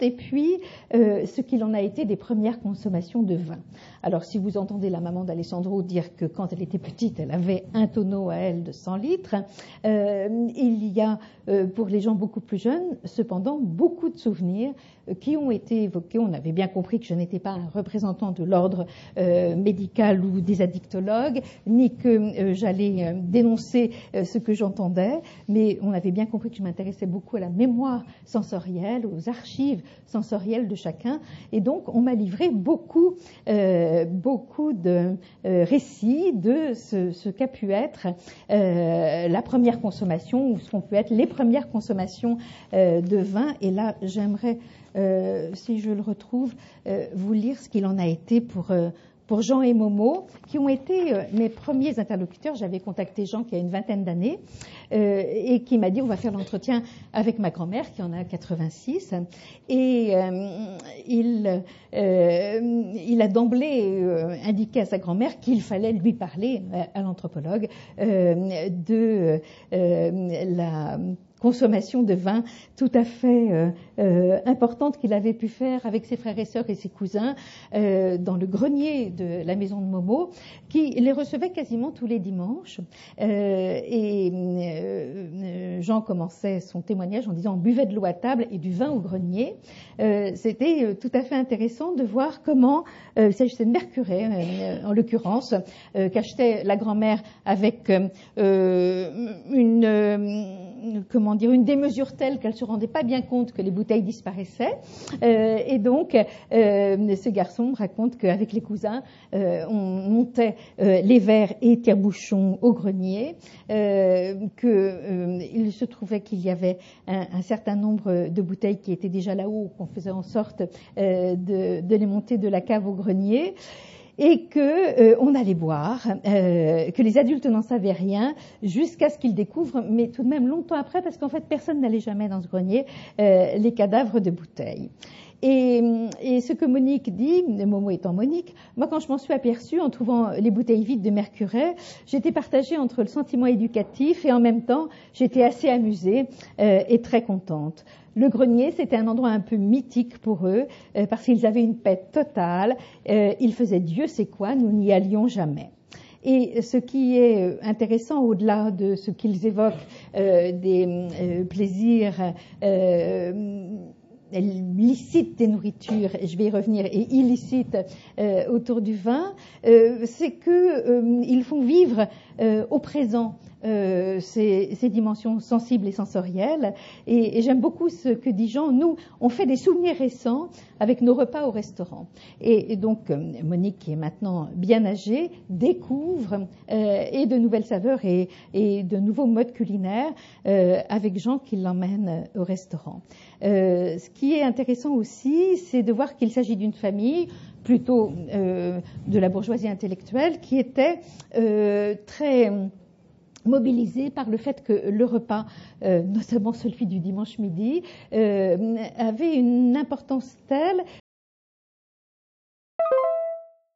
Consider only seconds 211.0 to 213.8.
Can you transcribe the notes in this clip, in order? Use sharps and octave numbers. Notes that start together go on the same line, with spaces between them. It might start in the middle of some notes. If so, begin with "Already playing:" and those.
E5
D#6
C5
C6
E5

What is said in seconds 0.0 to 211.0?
Et puis, euh, ce qu'il en a été des premières consommations de vin. Alors, si vous entendez la maman d'Alessandro dire que quand elle était petite, elle avait un tonneau à elle de 100 litres, il y a, pour les gens beaucoup plus jeunes, cependant, beaucoup de souvenirs qui ont été évoqués. On avait bien compris que je n'étais pas un représentant de l'ordre médical ou des addictologues, ni que j'allais dénoncer ce que j'entendais mais on avait bien compris que je m'intéressais beaucoup à la mémoire sensorielle, aux archives sensorielles de chacun, et donc on m'a livré beaucoup, euh, beaucoup de euh, récits de ce, qu'a pu être euh, la première consommation ou ce qu'ont pu être les premières consommations de vin. Et là, j'aimerais, si je le retrouve, vous lire ce qu'il en a été pour pour Jean et Momo, qui ont été euh, mes premiers interlocuteurs. J'avais contacté Jean qui a une vingtaine d'années euh, et qui m'a dit on va faire l'entretien avec ma grand-mère qui en a 86. Et euh, il, il a d'emblée indiqué à sa grand-mère qu'il fallait lui parler à l'anthropologue de la consommation de vin tout à fait euh, euh, importante qu'il avait pu faire avec ses frères et sœurs et ses cousins euh, dans le grenier de la maison de Momo, qui les recevait quasiment tous les dimanches. et Jean commençait son témoignage en disant on buvait de l'eau à table et du vin au grenier. C'était tout à fait intéressant de voir comment il s'agissait de Mercuret, en l'occurrence, qu'achetait la grand-mère avec une comment dire, une démesure telle qu'elle se rendait pas bien compte que les bouteilles disparaissaient. Euh, et donc, euh, ce garçon raconte qu'avec les cousins, euh, on montait les verres et tire-bouchons au grenier, qu'il se trouvait qu'il y avait un, certain nombre de bouteilles qui étaient déjà là-haut, qu'on faisait en sorte de les monter de la cave au grenier et que euh, on allait boire, euh, que les adultes n'en savaient rien jusqu'à ce qu'ils découvrent, mais tout de même longtemps après, parce qu'en fait personne n'allait jamais dans ce grenier, euh, les cadavres de bouteilles. Et, et, ce que Monique dit, Momo étant Monique, moi quand je m'en suis aperçue en trouvant les bouteilles vides de Mercuret, j'étais partagée entre le sentiment éducatif et en même temps j'étais assez amusée euh, et très contente. Le grenier, c'était un endroit un peu mythique pour eux, euh, parce qu'ils avaient une paix totale, euh, ils faisaient Dieu sait quoi, nous n'y allions jamais. Et ce qui est euh, intéressant, au-delà de ce qu'ils évoquent des plaisirs licite des nourritures, je vais y revenir, et illicite euh, autour du vin, euh, c'est qu'ils euh, font vivre au présent ces, ces, dimensions sensibles et sensorielles. Et, et j'aime beaucoup ce que dit Jean. Nous, on fait des souvenirs récents avec nos repas au restaurant. Et, et donc, Monique, qui est maintenant bien âgée, découvre et de nouvelles saveurs et, et, de nouveaux modes culinaires avec Jean qui l'emmène au restaurant. Ce qui qui est intéressant aussi, c'est de voir qu'il s'agit d'une famille plutôt euh, de la bourgeoisie intellectuelle qui était euh, très mobilisé par le fait que le repas, euh, notamment celui du dimanche midi, euh, avait une importance telle